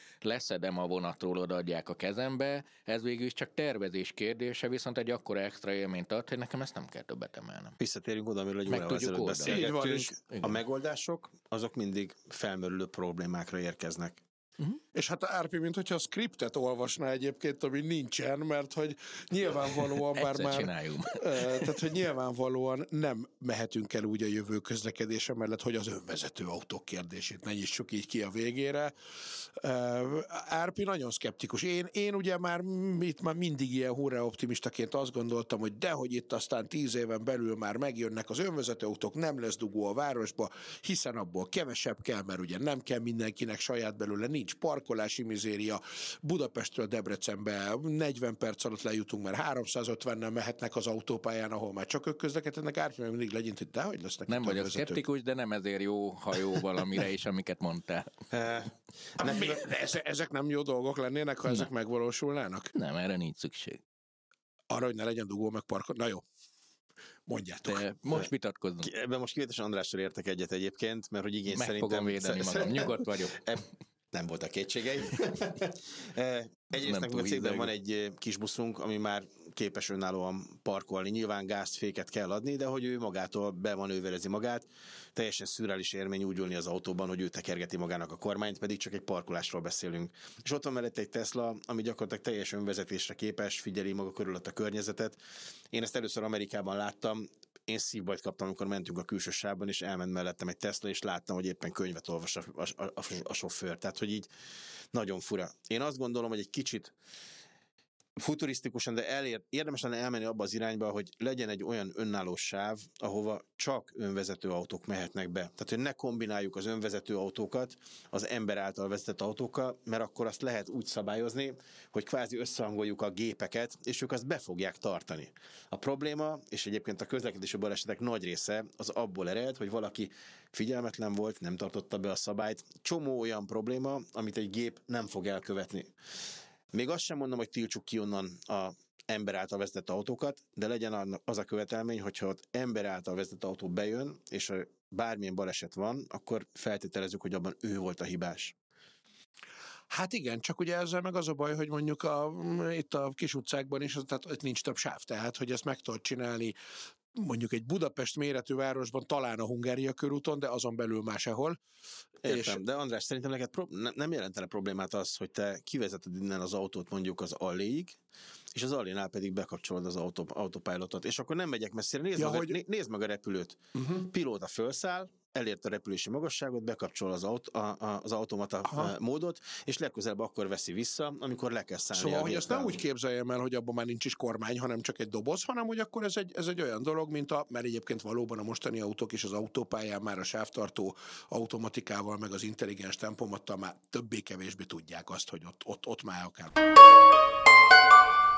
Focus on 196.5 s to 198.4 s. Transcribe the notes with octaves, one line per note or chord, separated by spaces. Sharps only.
D#4
C#5
D#5
C6
F#5
D6